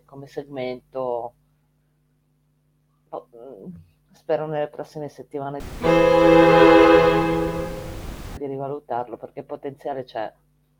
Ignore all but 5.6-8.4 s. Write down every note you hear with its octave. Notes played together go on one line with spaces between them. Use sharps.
E3 G#4 C5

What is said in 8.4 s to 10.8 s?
di rivalutarlo perché potenziale c'è